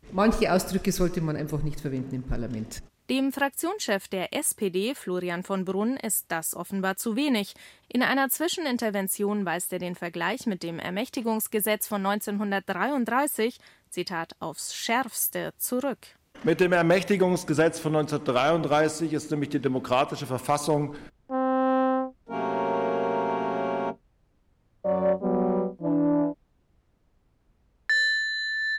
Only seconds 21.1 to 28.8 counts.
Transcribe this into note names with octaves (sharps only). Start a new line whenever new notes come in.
C4
C3 F#3 A3 A#3 C#4 A#4
F#2 F#3 D5
F#3 G3 B3
E3 D4
A6